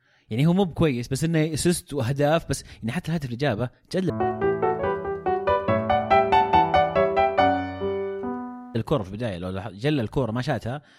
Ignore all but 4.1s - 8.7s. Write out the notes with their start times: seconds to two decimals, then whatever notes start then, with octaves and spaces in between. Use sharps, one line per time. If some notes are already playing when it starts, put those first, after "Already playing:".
Already playing: A2
4.20 F#4
4.41 E3 G4
4.62 F#4 A4
4.79 C#5
4.83 G3 G4 B4
5.05 G4
5.26 G3 F#4
5.47 B4 D5
5.68 A2 C#5 E5
5.89 D5 F#5
6.10 G3 E5 G5
6.32 F#5 A5
6.53 E3 F#5 A5
6.74 D5 F#5
6.96 G3 C#5 E5
7.17 E5 G5
7.38 F#2 D5 F#5
7.81 G3
8.23 B3